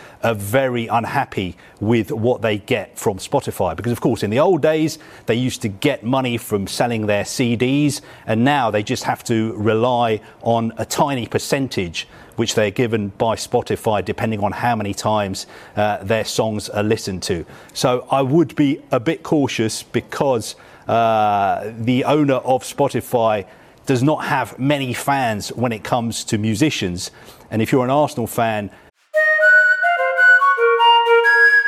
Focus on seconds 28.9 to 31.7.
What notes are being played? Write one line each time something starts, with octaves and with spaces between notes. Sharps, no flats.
D#5
F#6
F5
C5
F#6
C#6
A#4
A#5
A#4
G#6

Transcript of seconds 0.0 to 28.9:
are very unhappy with what they get from Spotify. Because, of course, in the old days, they used to get money from selling their CDs, and now they just have to rely on a tiny percentage which they're given by Spotify depending on how many times uh, their songs are listened to. So I would be a bit cautious because uh, the owner of Spotify does not have many fans when it comes to musicians. And if you're an Arsenal fan,